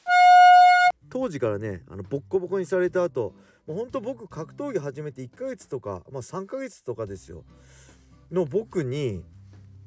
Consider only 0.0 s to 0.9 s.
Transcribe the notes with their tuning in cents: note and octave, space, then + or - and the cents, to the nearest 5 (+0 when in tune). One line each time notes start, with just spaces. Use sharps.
F#5 -45